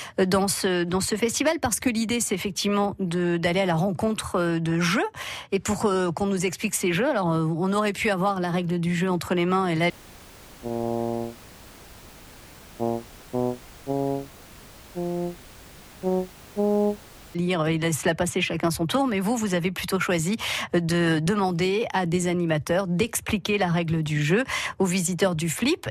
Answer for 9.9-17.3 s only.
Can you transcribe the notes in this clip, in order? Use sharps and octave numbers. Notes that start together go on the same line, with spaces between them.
A#2
A#2
B2
C#3
F3
F#3
G#3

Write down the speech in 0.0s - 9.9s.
dans ce dans ce festival parce que l'idée c'est effectivement d'aller à la rencontre de jeux et pour qu'on nous explique ces jeux. Alors, euh, on aurait pu avoir la règle du jeu entre les mains et la